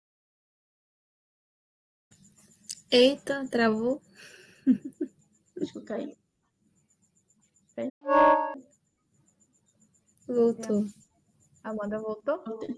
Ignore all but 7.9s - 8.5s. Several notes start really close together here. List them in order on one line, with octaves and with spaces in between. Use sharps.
D4 C#5 D#4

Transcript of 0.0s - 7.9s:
Eita, travou. Deixa eu cair.